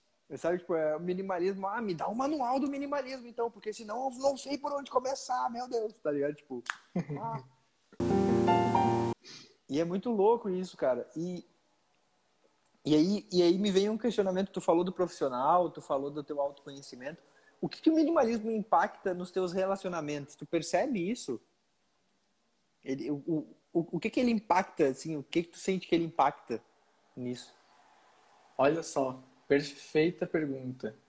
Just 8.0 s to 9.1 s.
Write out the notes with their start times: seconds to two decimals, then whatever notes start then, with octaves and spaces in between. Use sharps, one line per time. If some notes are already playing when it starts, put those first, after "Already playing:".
Already playing: F2 A#2
8.10 G3
8.29 A#2
8.47 A#2 F5 A5
8.66 A#2
8.75 G5 A#5
8.84 A#2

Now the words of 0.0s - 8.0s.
Sabe, tipo, é minimalismo. Ah, me dá o um manual do minimalismo, então, porque senão eu não sei por onde começar, meu Deus, tá ligado? Tipo. Ah.